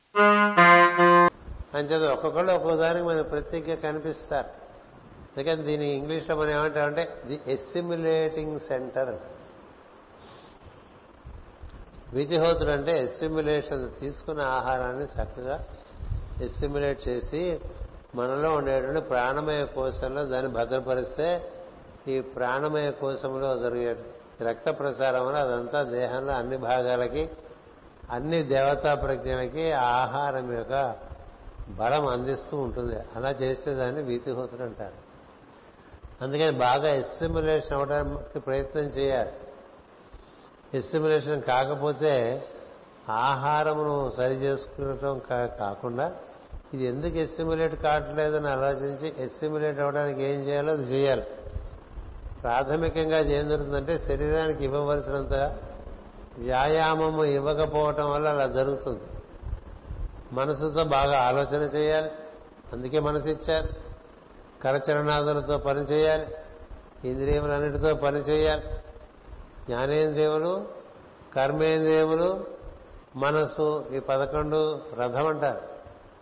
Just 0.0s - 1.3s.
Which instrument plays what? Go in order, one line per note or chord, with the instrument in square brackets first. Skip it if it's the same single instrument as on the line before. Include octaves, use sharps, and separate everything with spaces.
[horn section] G#3
F3
F3